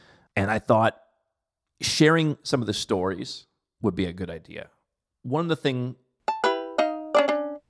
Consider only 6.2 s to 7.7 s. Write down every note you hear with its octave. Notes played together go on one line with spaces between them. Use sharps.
A5
E4 G4 B4
D#4 D#5 F5
C#4 D4 D5
C#4 D4